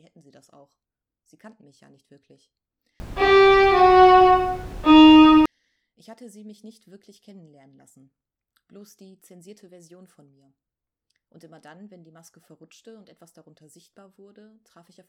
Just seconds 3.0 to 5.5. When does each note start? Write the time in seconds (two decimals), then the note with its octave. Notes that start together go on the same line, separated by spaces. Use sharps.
3.18 G4
3.73 F#4
4.84 D#4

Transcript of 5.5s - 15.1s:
Ich hatte sie mich nicht wirklich kennenlernen lassen, bloß die zensierte Version von mir. Und immer dann, wenn die Maske verrutschte und etwas darunter sichtbar wurde, traf ich auf